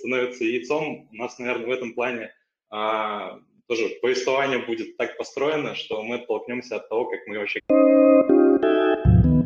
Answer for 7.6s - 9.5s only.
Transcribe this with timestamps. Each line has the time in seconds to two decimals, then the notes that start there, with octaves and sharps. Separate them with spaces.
7.70 C#4 D#4 C5 D#5
8.29 C#4 D#4 F4 G4
8.63 D#4 F#4 A4 E5 G5 G#5
9.05 D2 G#2 B2 F3
9.24 D#3 B3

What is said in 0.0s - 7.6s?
становится яйцом, у нас, наверное, в этом плане а, тоже повествование будет так построено, что мы оттолкнемся от того, как мы вообще